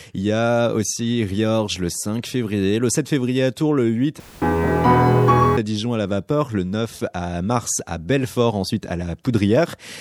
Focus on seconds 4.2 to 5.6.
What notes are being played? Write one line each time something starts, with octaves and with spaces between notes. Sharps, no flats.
E2
E1
B2 F#5 B5
G#3
E2 G#5 C#6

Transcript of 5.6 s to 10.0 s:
à Dijon à la Vapeur, le 9 à Mars à Belfort, ensuite à la Poudrière.